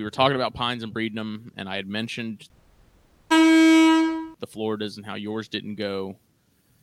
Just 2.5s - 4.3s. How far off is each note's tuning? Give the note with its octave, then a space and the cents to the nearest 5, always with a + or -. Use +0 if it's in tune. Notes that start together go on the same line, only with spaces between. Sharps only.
E4 -40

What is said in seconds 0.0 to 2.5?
were talking about pines and breeding them, and I had mentioned